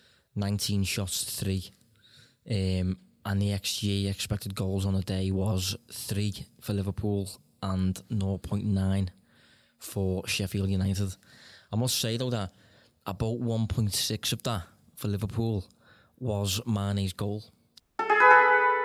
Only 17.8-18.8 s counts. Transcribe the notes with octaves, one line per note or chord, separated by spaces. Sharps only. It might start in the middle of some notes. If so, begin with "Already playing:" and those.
A4
G#4
B4
A4